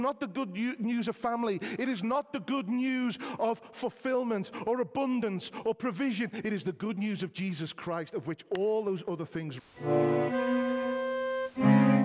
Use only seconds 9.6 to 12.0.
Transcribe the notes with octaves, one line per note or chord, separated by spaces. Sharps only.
A#2 D3 B3
C5
C#3 G#3 C4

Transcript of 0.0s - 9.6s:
not the good news of family. It is not the good news of fulfillment or abundance or provision. It is the good news of Jesus Christ, of which all those other things